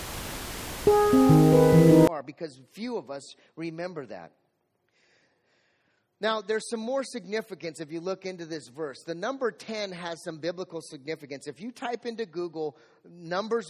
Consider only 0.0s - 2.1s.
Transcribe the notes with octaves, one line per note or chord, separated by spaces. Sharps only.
G#4
C4
D#3
B4
E3
D#4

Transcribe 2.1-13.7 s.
are, because few of us remember that. Now, there's some more significance if you look into this verse. The number 10 has some biblical significance. If you type into Google numbers